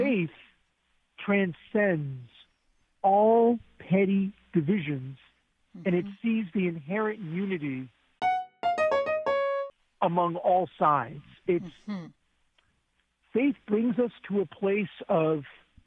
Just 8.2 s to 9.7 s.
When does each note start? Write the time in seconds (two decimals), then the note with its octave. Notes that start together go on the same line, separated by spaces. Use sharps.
8.22 F#5
8.63 F5
8.78 D#5
8.91 C#5
9.06 D#5
9.26 C#5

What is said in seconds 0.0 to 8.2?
Faith transcends all petty divisions, and it Mm-hmm. sees the inherent unity